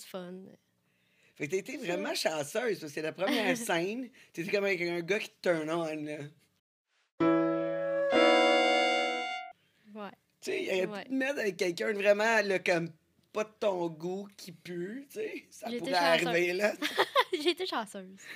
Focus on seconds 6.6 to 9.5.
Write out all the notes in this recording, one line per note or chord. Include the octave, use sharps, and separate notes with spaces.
E3 E4 C#5
B3 D#4 E4 F5 F#5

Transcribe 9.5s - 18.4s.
Ouais. Tu sais, il aurait pu te mettre avec quelqu'un vraiment, là, comme pas de ton goût, qui pue, tu sais. Ça J'étais pourrait arriver, là. J'ai été chanceuse.